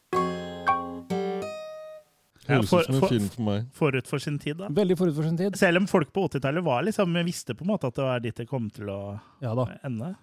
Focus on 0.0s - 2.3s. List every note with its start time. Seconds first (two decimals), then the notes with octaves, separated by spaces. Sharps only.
0.13 F2 C4 F#4 G#4 C#6
0.67 G5 C#6 G6
1.10 F#3 G3 A4
1.42 D#5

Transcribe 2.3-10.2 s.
Ja, Høres for- ut som en for- film for meg. Forut for sin tid, da. Veldig forut for sin tid. Selv om folk på 80-tallet liksom, visste på en måte at det var dit det kom til å Ja da, ende.